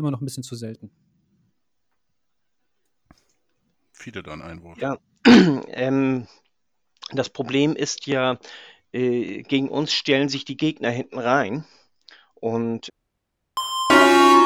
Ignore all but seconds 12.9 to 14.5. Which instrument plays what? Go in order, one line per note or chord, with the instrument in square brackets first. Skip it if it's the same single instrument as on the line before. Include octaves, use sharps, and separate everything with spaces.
[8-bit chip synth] C6
[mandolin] C#4 [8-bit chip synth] D#4 F4 F#4